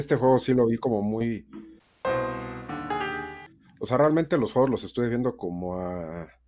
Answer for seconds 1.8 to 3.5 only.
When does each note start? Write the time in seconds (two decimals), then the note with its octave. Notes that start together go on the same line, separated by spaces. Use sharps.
2.05 C2 B2 C5
2.69 D#2 D3
2.90 G#4
3.00 G4